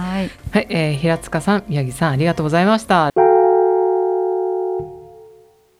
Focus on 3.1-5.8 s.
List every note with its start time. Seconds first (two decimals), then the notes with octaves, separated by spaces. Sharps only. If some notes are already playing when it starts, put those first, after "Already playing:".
3.16 F#4 A4 F5 G5 G#5 A#5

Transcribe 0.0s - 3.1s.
はい、はい、えー、平塚さん、宮城さん、ありがとうございました。